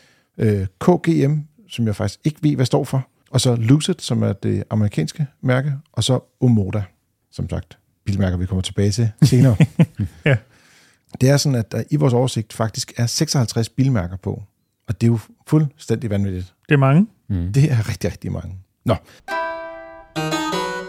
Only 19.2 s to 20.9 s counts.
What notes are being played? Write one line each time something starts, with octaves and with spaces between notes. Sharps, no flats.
E4 G4 G5
D#3
D#4 A5 D#6
F#3 B4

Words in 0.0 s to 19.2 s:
Øh, KGM, som jeg faktisk ikke ved, hvad står for. Og så Lucid, som er det amerikanske mærke. Og så Omoda, som sagt, bilmærker, vi kommer tilbage til senere. Ja. Det er sådan, at der i vores oversigt faktisk er 56 bilmærker på. Og det er jo fuldstændig vanvittigt. Det er mange. Mm. Det er rigtig, rigtig mange. Nå,